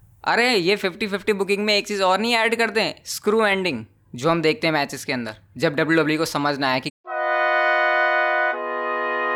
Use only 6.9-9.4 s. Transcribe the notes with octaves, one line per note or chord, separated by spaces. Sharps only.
F4 B4 D#5 F#5
B3 F4 G#4 D#5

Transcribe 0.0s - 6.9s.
अरे ये फिफ्टी फिफ्टी बुकिंग में एक चीज़ और नहीं ऐड करते हैं? स्क्रू एंडिंग जो हम देखते हैं मैचेस के अंदर। जब डब्ल्यू डब्ल्यू e को समझना है कि